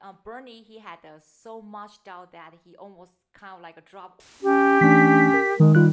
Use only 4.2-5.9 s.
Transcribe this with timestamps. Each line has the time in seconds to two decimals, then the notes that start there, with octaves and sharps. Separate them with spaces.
4.43 C#4 G4
4.81 E3 A3 C#4 D4 B6
5.34 A#4
5.60 D#3 G#3
5.75 G3 F4 F#6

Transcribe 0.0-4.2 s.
Um, Bernie he had uh, so much doubt that he almost kind of like dropped